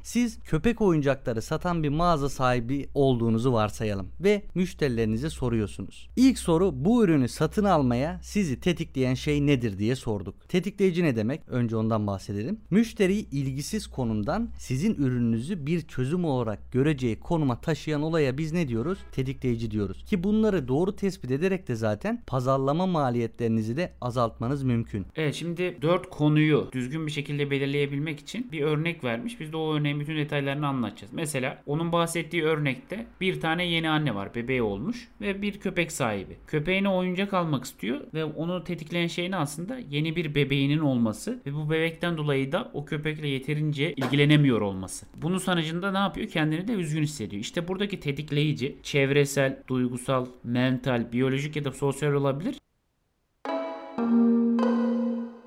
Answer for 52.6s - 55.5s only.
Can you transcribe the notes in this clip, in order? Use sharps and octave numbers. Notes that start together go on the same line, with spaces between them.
C#4 E4
G3 A#3
B4 C5